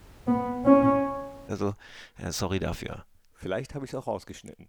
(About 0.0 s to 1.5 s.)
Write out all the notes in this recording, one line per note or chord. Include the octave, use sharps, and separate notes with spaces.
B3
C#4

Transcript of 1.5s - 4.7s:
also äh, sorry dafür. Vielleicht habe ich es auch rausgeschnitten.